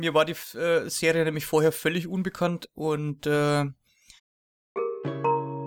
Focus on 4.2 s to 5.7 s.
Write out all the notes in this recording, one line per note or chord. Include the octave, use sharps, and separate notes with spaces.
G4 G#4 A#4
C#3 E4 C#5
A#4 A#5 C6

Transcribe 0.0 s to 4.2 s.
mir war die äh, Serie nämlich vorher völlig unbekannt und äh,